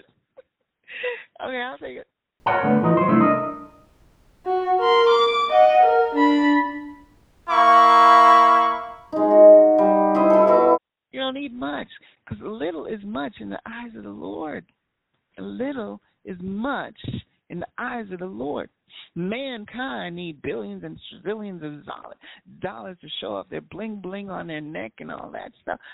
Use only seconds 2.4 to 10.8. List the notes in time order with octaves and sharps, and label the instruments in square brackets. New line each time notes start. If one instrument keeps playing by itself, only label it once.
[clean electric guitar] A#4 C#5 D5 F#5 A5
D3 A3 B3
E3 F3 D#4
F#3 C5
C2 A3 D4 E4 E5
D4 A#4 D#5
[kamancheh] F#4
A#4 C6
D6
D#5 F#5
A#4
D4 B5
[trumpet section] A#3 E4 C#6
[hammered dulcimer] G#3 D#4
F#4
G3
E4 C5 D#5
E4 A4
B2 F#4 D6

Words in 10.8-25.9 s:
You don't need much because little is much in the eyes of the Lord. Little is much in the eyes of the Lord. Mankind need billions and trillions of dollars to show off their bling bling on their neck and all that stuff.